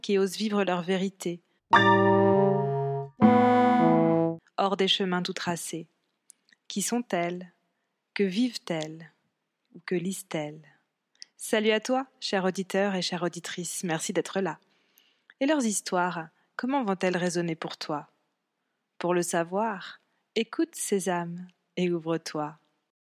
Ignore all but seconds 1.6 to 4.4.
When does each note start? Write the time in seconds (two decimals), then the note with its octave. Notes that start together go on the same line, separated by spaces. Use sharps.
1.73 A2 G3 A#5 D6 A6
2.35 C#3
3.22 A2 B3 B4
3.80 E3